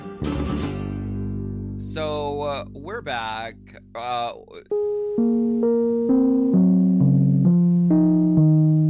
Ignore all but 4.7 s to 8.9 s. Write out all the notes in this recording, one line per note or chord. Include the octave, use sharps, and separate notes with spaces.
G#4
A#3
A#4
C4
F#3
C#3
F3
D#4
D#3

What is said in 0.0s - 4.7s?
So uh, we're back. Uh,